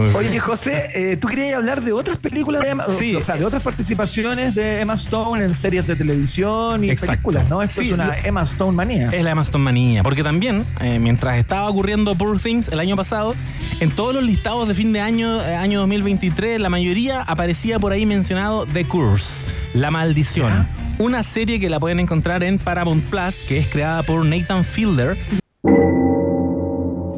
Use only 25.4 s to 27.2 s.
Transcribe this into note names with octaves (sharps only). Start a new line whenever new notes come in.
F#1 F2 C#4 A#4 G5 B6